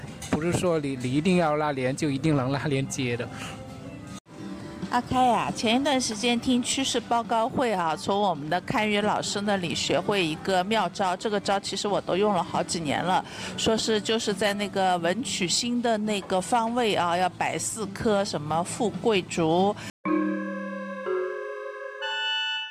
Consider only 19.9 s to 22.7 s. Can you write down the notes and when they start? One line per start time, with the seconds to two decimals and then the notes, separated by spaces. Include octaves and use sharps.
20.05 G3 D#4 F4 C5 C#5
21.06 F#4 G#4
22.02 A5 F#6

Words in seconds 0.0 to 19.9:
不是说你你一定要拉连就一定能拉连接的。阿开呀，前一段时间听趋势报告会啊，从我们的堪舆老师那里学会一个妙招。这个招其实我都用了好几年了，说是就是在那个文曲星的那个方位啊，要摆四棵什么富贵竹